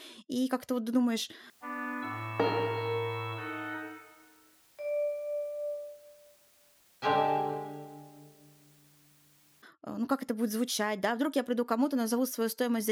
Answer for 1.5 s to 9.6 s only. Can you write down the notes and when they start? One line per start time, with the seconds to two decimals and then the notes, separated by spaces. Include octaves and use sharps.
1.62 B3 D4
2.02 A2 C#6 E6
2.40 A#4
3.37 D#4 A4 F#5
4.79 D5
7.02 D3 G#3 G4 E5 G#5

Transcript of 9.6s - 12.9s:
э, ну как это будет звучать, да, вдруг я приду кому-то, назову свою стоимость за